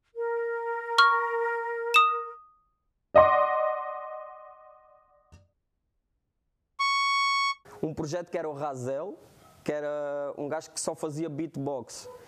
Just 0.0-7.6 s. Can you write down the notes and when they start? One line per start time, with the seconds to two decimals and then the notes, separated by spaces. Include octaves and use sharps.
0.16 A#4
0.98 C#6 F6
1.94 D#6 E7
3.15 D5 D#5 F#5 C6 D6
6.80 C#6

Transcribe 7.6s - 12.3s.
um projeto que era o Razel, que era um gajo que só fazia beatbox.